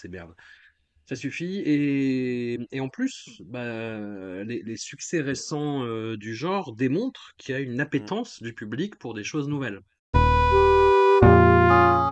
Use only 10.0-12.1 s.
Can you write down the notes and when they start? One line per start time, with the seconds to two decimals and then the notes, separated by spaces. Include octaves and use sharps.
10.14 D#1 B4
10.52 G4
11.22 F2 A#2 F4
11.70 C#4 G#4